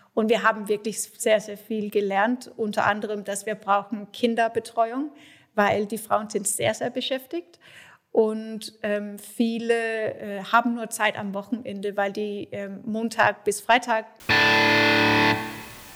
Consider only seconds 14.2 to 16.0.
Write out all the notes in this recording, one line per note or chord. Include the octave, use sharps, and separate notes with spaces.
A2 D4